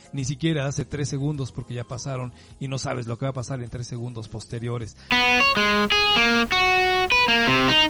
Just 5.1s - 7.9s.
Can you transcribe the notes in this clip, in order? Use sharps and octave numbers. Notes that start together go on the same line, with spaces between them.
B3
C#5
G#3
G#4
A#3
F#4
B4
A#3
C3
D#4